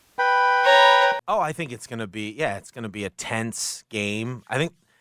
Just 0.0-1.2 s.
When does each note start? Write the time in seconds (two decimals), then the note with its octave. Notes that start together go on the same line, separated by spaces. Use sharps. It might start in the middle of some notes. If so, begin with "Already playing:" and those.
0.19 B4 G5 B5
0.64 C#5 A#5